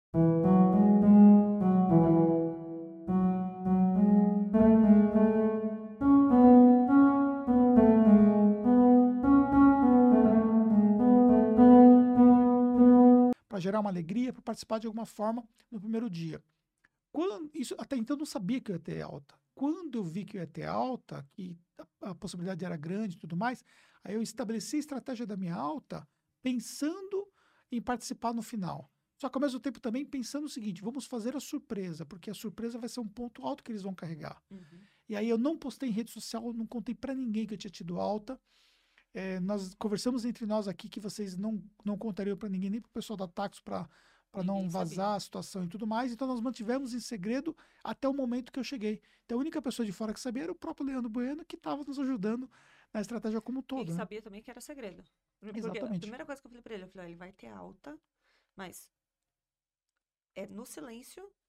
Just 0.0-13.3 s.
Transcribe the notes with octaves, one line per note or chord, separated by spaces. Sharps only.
E3
F#3
G#3
G#3
F#3
E3
F#3
F#3
G#3
A3
G#3
A3
C#4
B3
C#4
B3
A3
G#3
B3
C#4
C#4
B3
A3
G#3
B3
A3
B3
B3
B3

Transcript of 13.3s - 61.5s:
gerar uma alegria, para participar de alguma forma no primeiro dia. Quando, isso, até então eu não sabia que eu ia ter alta. Quando eu vi que eu ia ter alta, que a, a possibilidade era grande e tudo mais, aí eu estabeleci a estratégia da minha alta pensando em participar no final. Só que ao mesmo tempo também pensando o seguinte: vamos fazer a surpresa, porque a surpresa vai ser um ponto alto que eles vão carregar. Uhum. E aí eu não postei em rede social, não contei para ninguém que eu tinha tido alta. É, nós conversamos entre nós aqui que vocês não, não contariam para ninguém, nem para o pessoal da Taxo, para não Ninguém vazar sabia. a situação e tudo mais. Então nós mantivemos em segredo até o momento que eu cheguei. Então a única pessoa de fora que sabia era o próprio Leandro Bueno, que estava nos ajudando na estratégia como um todo. Ele né? sabia também que era segredo. Porque Exatamente. a primeira coisa que eu falei pra ele, eu falei, "Ah, ele vai ter alta, mas é no silêncio.